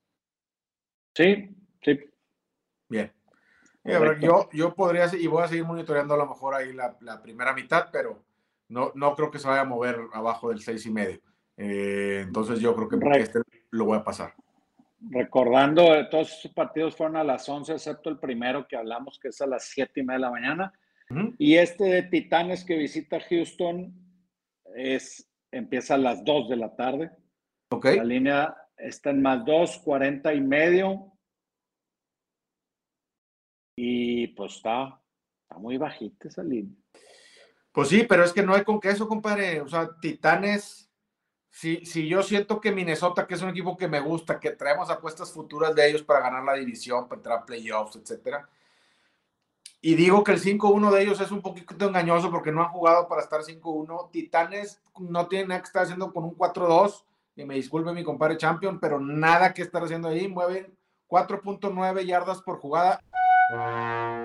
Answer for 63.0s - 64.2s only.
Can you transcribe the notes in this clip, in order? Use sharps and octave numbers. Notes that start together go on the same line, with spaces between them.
F#5
A#2